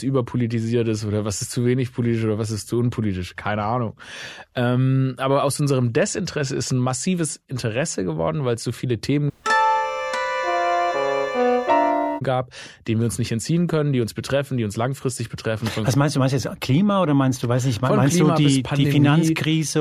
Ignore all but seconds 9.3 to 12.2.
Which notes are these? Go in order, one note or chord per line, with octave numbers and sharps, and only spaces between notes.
A4 C5 D5 A5
B4
F4
C#3
B3
D4 F4 E5 A#5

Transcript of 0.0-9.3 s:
überpolitisiert ist oder was ist zu wenig politisch oder was ist zu unpolitisch? Keine Ahnung. Ähm, aber aus unserem Desinteresse ist ein massives Interesse geworden, weil es so viele Themen